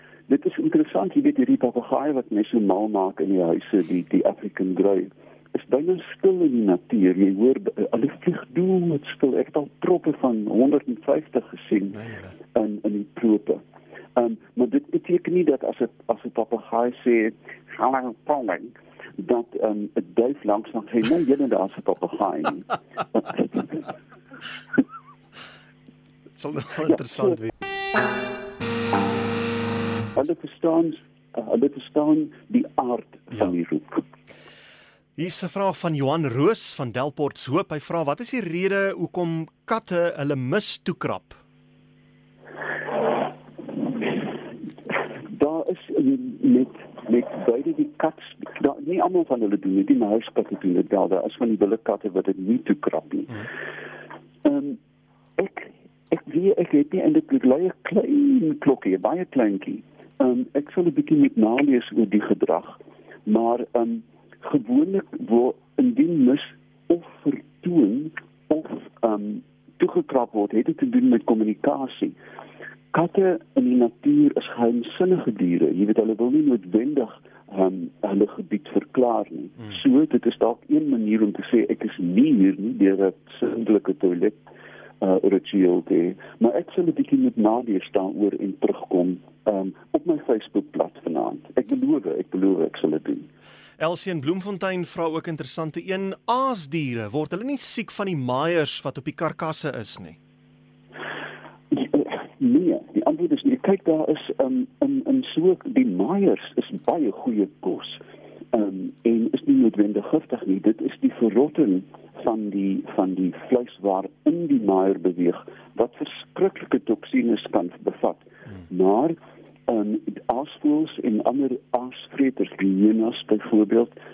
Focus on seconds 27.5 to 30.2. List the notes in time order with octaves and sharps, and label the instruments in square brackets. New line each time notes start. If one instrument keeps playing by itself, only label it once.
[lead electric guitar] G4
[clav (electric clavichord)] B2 G#3 A3
[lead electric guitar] G#2 A#3
[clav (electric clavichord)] G2